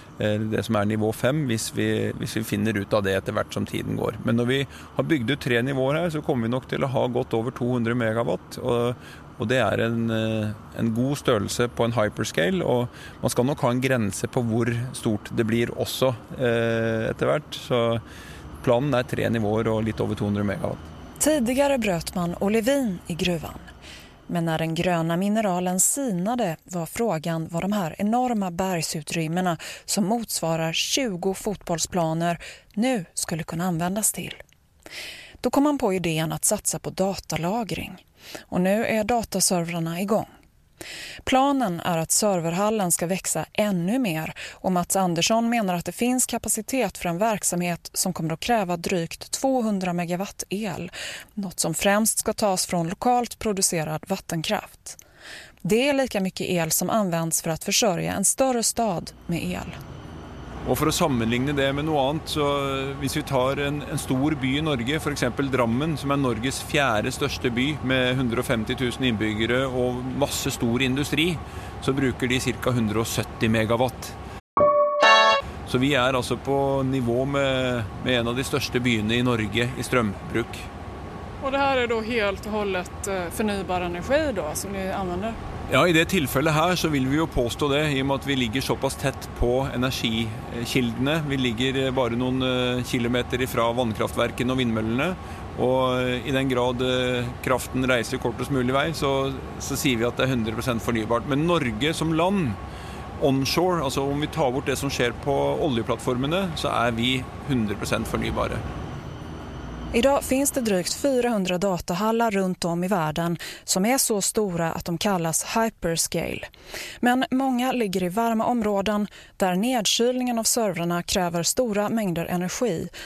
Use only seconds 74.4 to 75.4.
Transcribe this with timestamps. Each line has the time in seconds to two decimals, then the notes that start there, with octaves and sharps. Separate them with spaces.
74.57 D5 C#6
75.03 F#3 A3 C#5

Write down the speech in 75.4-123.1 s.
Så vi er altså på nivå med, med en av de største byene i Norge i strømbruk. Och det här är då helt och hållet eh, förnybar energi då som ni använder? Ja, I det tillfället här så vill vi ju påstå det, i och med att vi ligger så pass tätt på energikildorna. Vi ligger eh, bara någon eh, kilometer ifrån vattenkraftverken och vindmöllorna. Och i den grad kraften reser kortast möjlig väg så, så säger vi att det är 100% förnybart. Men Norge som land, onshore, alltså om vi tar bort det som sker på oljeplattformarna, så är vi 100% förnybara. Idag finns det drygt 400 datahallar runt om i världen som är så stora att de kallas hyperscale. Men många ligger i varma områden där nedkylningen av servrarna kräver stora mängder energi